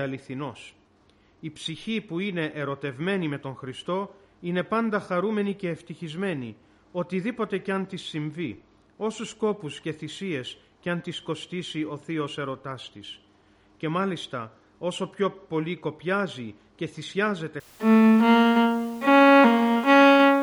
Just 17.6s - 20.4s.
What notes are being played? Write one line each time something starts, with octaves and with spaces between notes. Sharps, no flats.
A3
A#3
C#4
A#3
C#4